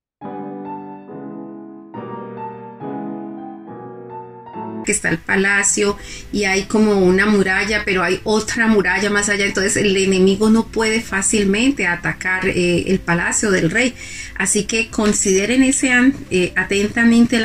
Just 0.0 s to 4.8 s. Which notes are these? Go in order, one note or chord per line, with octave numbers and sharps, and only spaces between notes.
D3 G3 B3 G#5
A5
C#3 E3 G#3 B3
B2 G3 A#3 A#5
A5
C#3 E3 G#3 B3 G#5
G5
B2 F#3 A#3 G#5
A5
A#5
A2 F#3 A3 A5